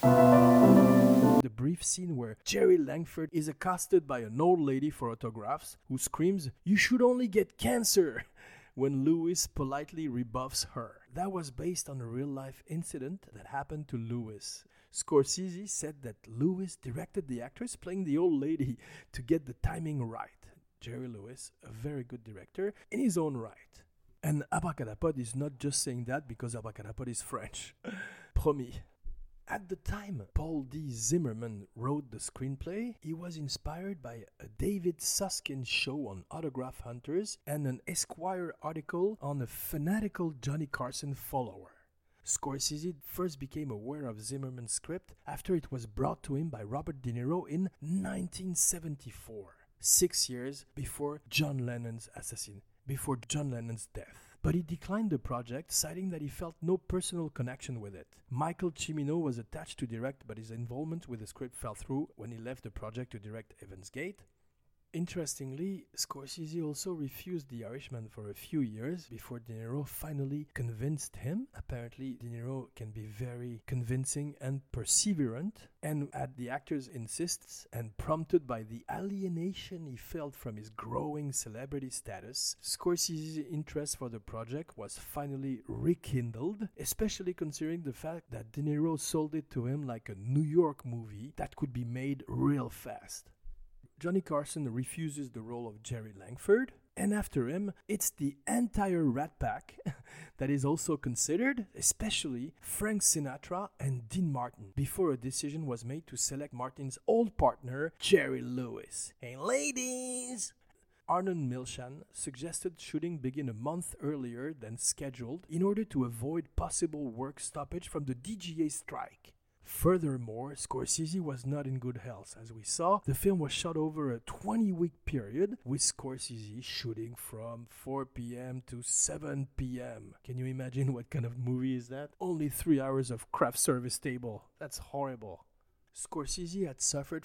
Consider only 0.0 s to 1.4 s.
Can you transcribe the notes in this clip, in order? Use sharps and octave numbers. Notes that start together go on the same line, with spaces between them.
B2 B3 F4 E5
E5
D5
E5
B2 G3 C4 E4 E5
D5
B2 A3 D4 F4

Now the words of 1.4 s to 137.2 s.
the brief scene where Jerry Langford is accosted by an old lady for autographs who screams, You should only get cancer! when Lewis politely rebuffs her. That was based on a real life incident that happened to Lewis. Scorsese said that Lewis directed the actress playing the old lady to get the timing right. Jerry Lewis, a very good director in his own right. And Abracadapod is not just saying that because Abracadapod is French. Promis. At the time Paul D. Zimmerman wrote the screenplay, he was inspired by a David Susskind show on autograph hunters and an Esquire article on a fanatical Johnny Carson follower. Scorsese first became aware of Zimmerman's script after it was brought to him by Robert De Niro in 1974, six years before John Lennon's assassin, before John Lennon's death but he declined the project, citing that he felt no personal connection with it. Michael Cimino was attached to direct, but his involvement with the script fell through when he left the project to direct Heaven's Gate. Interestingly, Scorsese also refused The Irishman for a few years before De Niro finally convinced him. Apparently, De Niro can be very convincing and perseverant, and at the actor's insists and prompted by the alienation he felt from his growing celebrity status, Scorsese's interest for the project was finally rekindled, especially considering the fact that De Niro sold it to him like a New York movie that could be made real fast. Johnny Carson refuses the role of Jerry Langford, and after him, it's the entire Rat Pack that is also considered, especially Frank Sinatra and Dean Martin, before a decision was made to select Martin's old partner, Jerry Lewis. Hey, ladies! Arnon Milchan suggested shooting begin a month earlier than scheduled in order to avoid possible work stoppage from the DGA strike. Furthermore, Scorsese was not in good health. As we saw, the film was shot over a 20 week period, with Scorsese shooting from 4 p.m. to 7 p.m. Can you imagine what kind of movie is that? Only three hours of craft service table. That's horrible. Scorsese had suffered